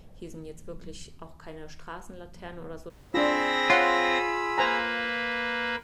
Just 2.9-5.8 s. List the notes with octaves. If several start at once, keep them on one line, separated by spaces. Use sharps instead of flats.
C4 D4 F4 G#4 B5 E6 A#6
F4 C#5 F#5 C6
A#3 B4 C5 G#5 A#5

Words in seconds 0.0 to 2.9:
hier sind jetzt wirklich auch keine Straßenlaternen oder so.